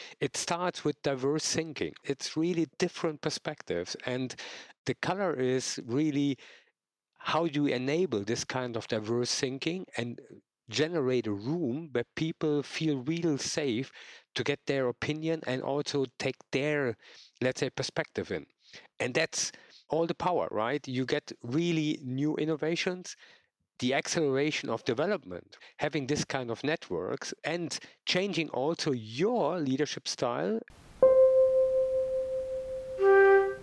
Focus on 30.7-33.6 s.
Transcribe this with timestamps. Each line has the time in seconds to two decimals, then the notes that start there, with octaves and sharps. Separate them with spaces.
31.03 C5
32.99 G4